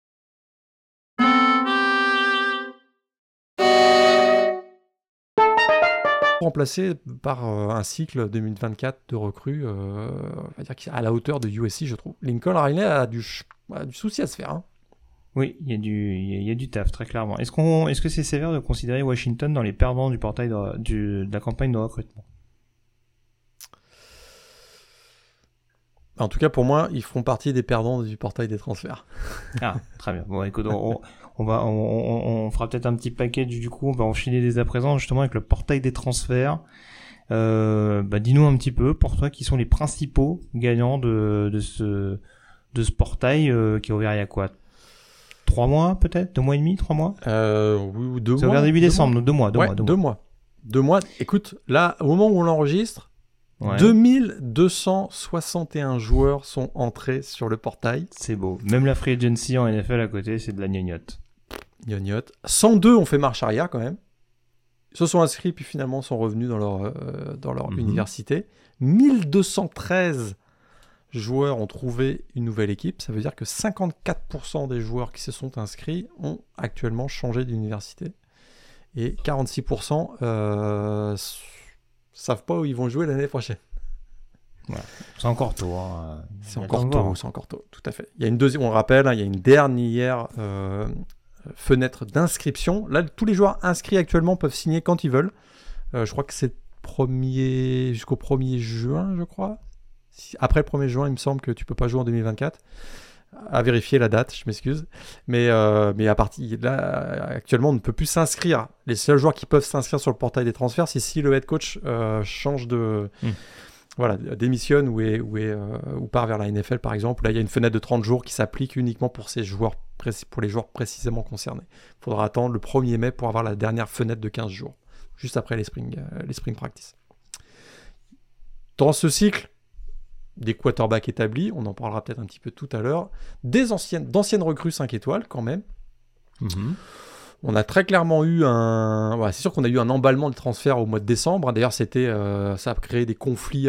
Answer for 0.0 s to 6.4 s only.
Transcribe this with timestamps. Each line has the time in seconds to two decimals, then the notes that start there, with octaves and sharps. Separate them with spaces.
1.19 B3 C4 A4
1.66 G4
3.60 G3 B3 F#4 D#5
5.38 A4
5.57 A#5
5.69 D#5
5.82 F5
6.05 D5
6.22 D5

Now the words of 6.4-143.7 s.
remplacés par un cycle 2024 de recrues à la hauteur de USC, je trouve. Lincoln Riley a du, a du souci à se faire. Hein. Oui, il y a du, il y, a du taf très clairement. Est-ce qu'on, est-ce que c'est sévère de considérer Washington dans les perdants du portail de, la campagne de recrutement? En tout cas, pour moi, ils font partie des perdants du portail des transferts. Ah, très bien. Bon, écoute, on, va, on, fera peut-être un petit paquet du, coup. On va enchaîner dès à présent justement avec le portail des transferts. Euh, bah, dis-nous un petit peu pour toi qui sont les principaux gagnants de, de ce de ce portail euh, qui est ouvert il y a quoi? Trois mois peut-être? Deux mois et demi? Trois mois? Euh, Oui, deux mois. C'est début décembre, donc deux mois. Deux, mois, deux, mois. deux mois. Écoute, là, au moment où on l'enregistre, 2261 joueurs sont entrés sur le portail. C'est beau. Même la free agency en NFL à côté, c'est de la gnognotte. Gnognotte. 102 ont fait marche arrière quand même. Ils se sont inscrits puis finalement sont revenus dans leur, euh, dans leur mhm. université. 1213 joueurs ont trouvé une nouvelle équipe, ça veut dire que 54% des joueurs qui se sont inscrits ont actuellement changé d'université. Et 46% euh, savent pas où ils vont jouer l'année prochaine. C'est encore tôt. Hein. C'est encore tôt, c'est encore tôt, tout à fait. Il y a une deuxième, on rappelle, hein, il y a une dernière euh, fenêtre d'inscription. Là, tous les joueurs inscrits actuellement peuvent signer quand ils veulent. Euh, je crois que c'est premier jusqu'au 1er juin, je crois après le 1er juin, il me semble que tu peux pas jouer en 2024. À vérifier la date, je m'excuse. Mais, euh, mais à partir là, actuellement, on ne peut plus s'inscrire. Les seuls joueurs qui peuvent s'inscrire sur le portail des transferts, c'est si le head coach euh, change de. Hmm. Voilà, démissionne ou, est, ou, est, euh, ou part vers la NFL par exemple. Là, il y a une fenêtre de 30 jours qui s'applique uniquement pour, ces joueurs pour les joueurs précisément concernés. Il faudra attendre le 1er mai pour avoir la dernière fenêtre de 15 jours, juste après les spring, les spring practice. Dans ce cycle, des quarterbacks établis, on en parlera peut-être un petit peu tout à l'heure, des anciennes, d'anciennes recrues 5 étoiles quand même. Mhm. On a très clairement eu un. c'est sûr qu'on a eu un emballement de transfert au mois de décembre. D'ailleurs, c'était, euh, ça a créé des conflits